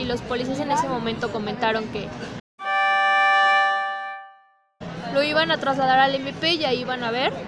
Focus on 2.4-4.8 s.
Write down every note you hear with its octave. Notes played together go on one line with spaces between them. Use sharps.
D5 G5